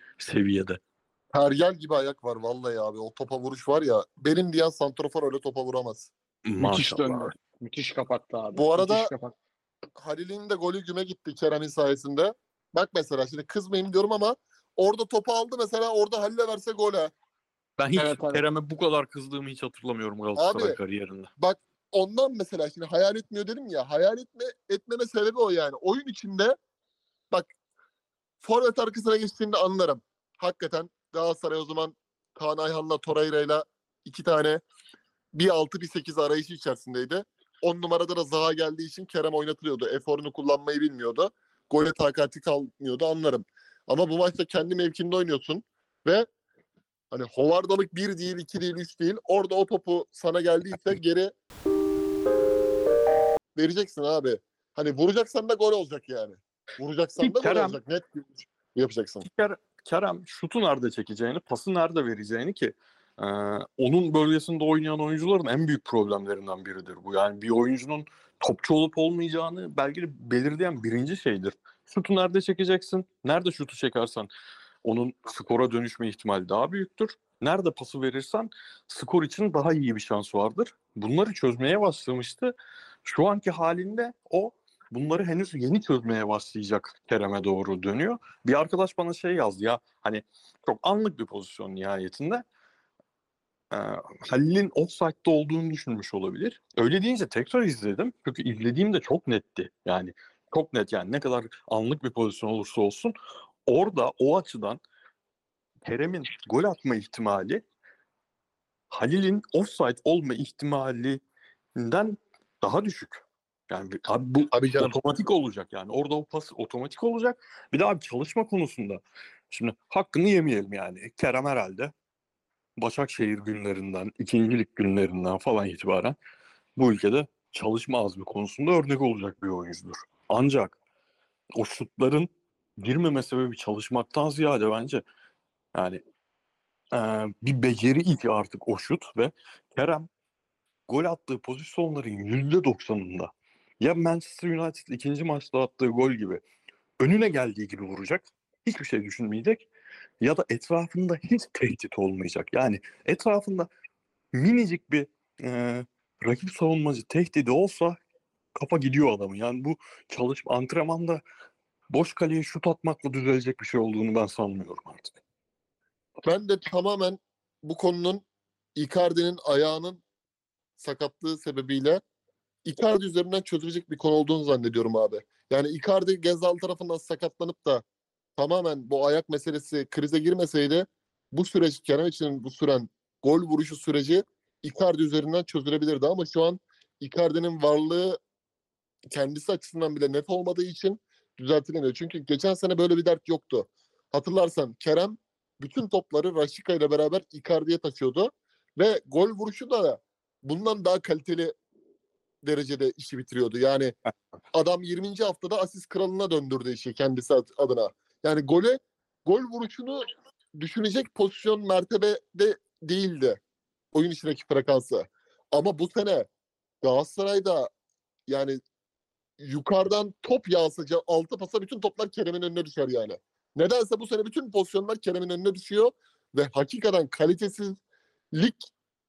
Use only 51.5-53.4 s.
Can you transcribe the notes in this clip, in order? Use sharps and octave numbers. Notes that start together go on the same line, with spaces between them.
D#4 G4
G#4 C5
A#4 D5
D#5 G5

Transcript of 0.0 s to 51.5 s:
seviyede. Tergel gibi ayak var vallahi abi. O topa vuruş var ya. Benim diyen santrofor öyle topa vuramaz. Müthiş Maşallah. döndü. Müthiş kapattı abi. Bu arada- Müthiş. Halil'in de golü güme gitti Kerem'in sayesinde. Bak mesela şimdi kızmayayım diyorum ama orada topu aldı mesela orada Halil'e verse gol ha. Ben hiç evet. Kerem'e bu kadar kızdığımı hiç hatırlamıyorum Galatasaray Abi, kariyerinde. Bak ondan mesela şimdi hayal etmiyor dedim ya. Hayal etme etmeme sebebi o yani. Oyun içinde bak forvet arkasına geçtiğinde anlarım. Hakikaten Galatasaray o zaman Kaan Ayhan'la Torreira'yla iki tane bir altı bir sekiz arayışı içerisindeydi. On numarada da Zaha geldiği için Kerem oynatılıyordu. Eforunu kullanmayı bilmiyordu. Gole takati kalmıyordu anlarım. Ama bu maçta kendi mevkinde oynuyorsun ve hani hovardalık bir değil, iki değil, üç değil. Orada o topu sana geldiyse geri